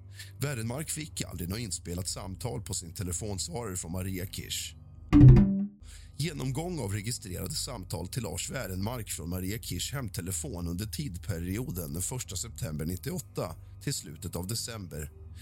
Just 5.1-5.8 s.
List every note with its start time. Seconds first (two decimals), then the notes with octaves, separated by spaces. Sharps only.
5.13 D4
5.20 C3
5.28 F4
5.36 G3